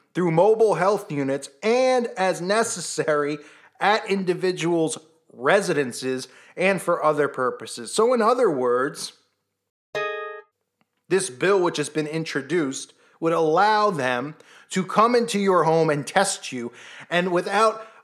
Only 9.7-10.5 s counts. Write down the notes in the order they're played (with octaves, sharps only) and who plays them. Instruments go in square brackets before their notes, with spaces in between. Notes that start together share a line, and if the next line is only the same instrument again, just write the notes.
[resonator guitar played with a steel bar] G#4 A4 D#5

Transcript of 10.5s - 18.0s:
this bill, which has been introduced, would allow them to come into your home and test you, and without